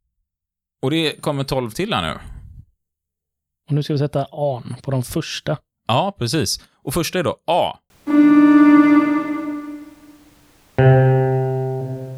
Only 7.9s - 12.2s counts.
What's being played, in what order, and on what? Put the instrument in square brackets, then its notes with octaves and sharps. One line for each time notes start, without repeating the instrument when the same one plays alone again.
[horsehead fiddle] D4 D#4
[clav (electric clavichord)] C3